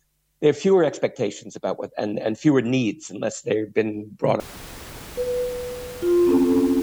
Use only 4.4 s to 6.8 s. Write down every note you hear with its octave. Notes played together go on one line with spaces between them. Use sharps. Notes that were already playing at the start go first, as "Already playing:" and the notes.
B4
F4
C4 C#4 A4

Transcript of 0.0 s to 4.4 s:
they have fewer expectations about what and, and fewer needs unless they've been brought